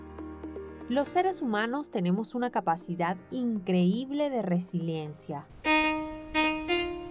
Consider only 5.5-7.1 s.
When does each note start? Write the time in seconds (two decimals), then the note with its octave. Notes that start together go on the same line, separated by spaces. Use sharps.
5.64 D#4
6.34 D#4
6.68 F4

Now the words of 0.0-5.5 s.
Los seres humanos tenemos una capacidad increíble de resiliencia.